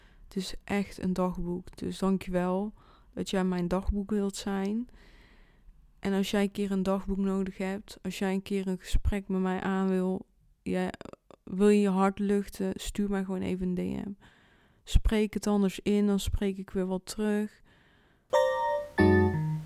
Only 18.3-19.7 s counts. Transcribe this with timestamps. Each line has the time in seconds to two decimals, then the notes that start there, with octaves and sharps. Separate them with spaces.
18.33 C5 D5 A#5 A#6
18.98 F#2 G#3 D#4 F#4 A5 A6
19.34 D#3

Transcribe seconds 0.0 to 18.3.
Het is echt een dagboek. Dus dankjewel dat jij mijn dagboek wilt zijn. En als jij een keer een dagboek nodig hebt, als jij een keer een gesprek met mij aan wil, jij, wil je je hart luchten, stuur mij gewoon even een DM. Spreek het anders in, dan spreek ik weer wat terug